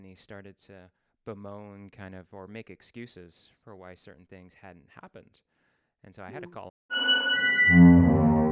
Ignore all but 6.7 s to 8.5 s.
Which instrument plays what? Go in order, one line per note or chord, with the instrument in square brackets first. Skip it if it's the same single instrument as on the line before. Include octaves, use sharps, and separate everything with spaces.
[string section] F#6
B6
F2
D#2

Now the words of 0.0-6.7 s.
he started to bemoan kind of or make excuses for why certain things hadn't happened. And so I had to call